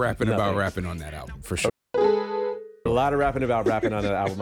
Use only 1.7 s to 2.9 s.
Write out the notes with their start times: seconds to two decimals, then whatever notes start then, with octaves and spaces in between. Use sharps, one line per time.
1.94 B4
1.98 G#4
2.01 G#3
2.04 A4